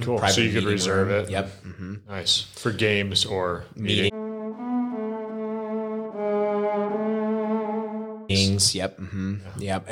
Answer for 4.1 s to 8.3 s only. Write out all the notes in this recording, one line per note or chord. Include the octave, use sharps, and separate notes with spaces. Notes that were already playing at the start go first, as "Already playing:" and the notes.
Already playing: A3
B3
A3
A3
G#3
A3